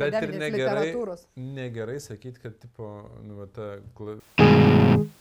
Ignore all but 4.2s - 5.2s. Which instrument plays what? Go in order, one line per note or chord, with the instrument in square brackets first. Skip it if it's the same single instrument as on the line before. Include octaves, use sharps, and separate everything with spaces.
[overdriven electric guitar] G2 B2 [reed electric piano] D#3 G#3 G#4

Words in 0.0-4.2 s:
ir akademinės negerai- literatūros. Negerai sakyti, kad tipo, nu, va, ta